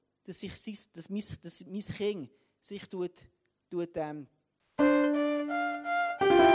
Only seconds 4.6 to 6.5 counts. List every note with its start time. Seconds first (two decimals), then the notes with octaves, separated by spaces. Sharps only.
4.79 D4 C5
5.15 D5
5.50 F5
5.86 F5
6.21 G4 G5
6.30 F4
6.39 E4